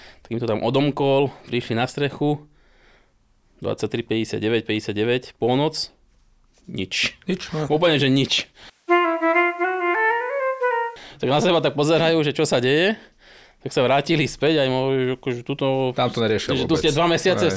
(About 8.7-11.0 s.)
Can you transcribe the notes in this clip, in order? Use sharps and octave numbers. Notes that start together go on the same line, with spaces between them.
F4
E4
E4
F4
F4
F#4
F4
A4
A#4
B4
C#5
C5
B4
A#4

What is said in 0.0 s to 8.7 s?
Tak im to tam odomkol, prišli na strechu, 23, 59, 59, polnoc, nič. Nič, no. Úplne, že nič.